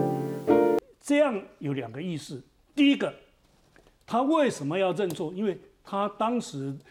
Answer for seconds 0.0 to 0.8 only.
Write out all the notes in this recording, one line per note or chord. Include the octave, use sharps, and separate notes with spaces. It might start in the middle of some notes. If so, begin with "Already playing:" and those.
Already playing: C#3 F3 A3 D4 G4
A3 D4 F4 A#4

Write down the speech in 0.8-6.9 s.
这样有两个意思。第一个，他为什么要认错？因为他当时